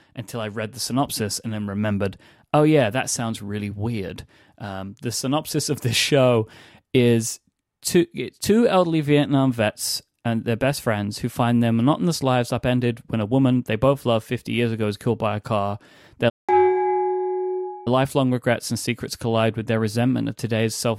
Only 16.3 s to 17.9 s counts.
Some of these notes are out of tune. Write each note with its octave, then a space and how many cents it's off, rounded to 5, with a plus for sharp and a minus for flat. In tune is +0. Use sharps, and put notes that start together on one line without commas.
F#4 +0 G#5 +5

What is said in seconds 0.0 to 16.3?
until I read the synopsis and then remembered, oh yeah, that sounds really weird. Um, the synopsis of this show is two, two elderly Vietnam vets and their best friends who find their monotonous lives upended when a woman they both loved 50 years ago is killed by a car. Their